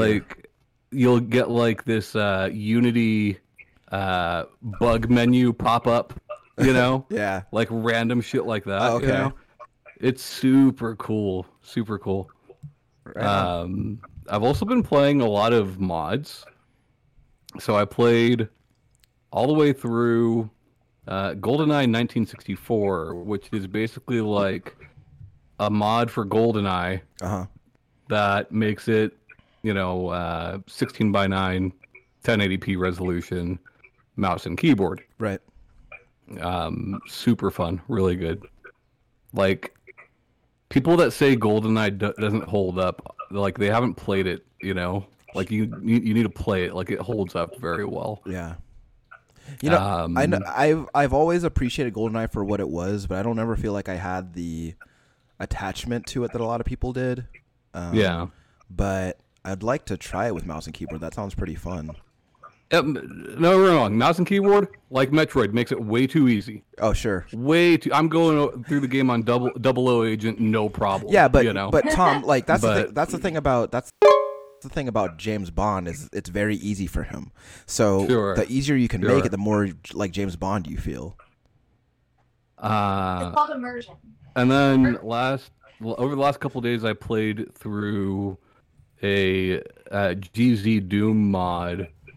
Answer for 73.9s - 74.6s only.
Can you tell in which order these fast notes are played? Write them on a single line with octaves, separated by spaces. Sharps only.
G#4 D5 C6 C#5